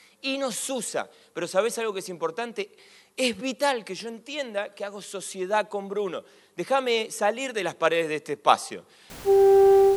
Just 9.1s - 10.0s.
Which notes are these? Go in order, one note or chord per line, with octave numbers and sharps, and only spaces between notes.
G4